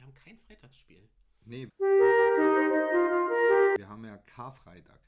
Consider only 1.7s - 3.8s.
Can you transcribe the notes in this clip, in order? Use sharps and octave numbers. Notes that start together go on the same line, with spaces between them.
G4
A#4
G4
D#4
C5
D#5
F4
F4
A#4
G4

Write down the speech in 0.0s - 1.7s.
haben kein Freitagsspiel. Nee,